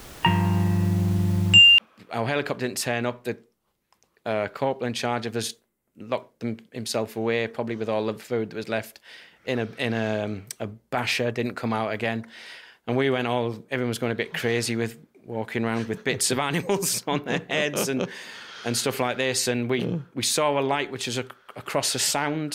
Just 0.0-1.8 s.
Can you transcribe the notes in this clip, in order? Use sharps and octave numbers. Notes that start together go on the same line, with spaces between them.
G2 F3 A#5
F7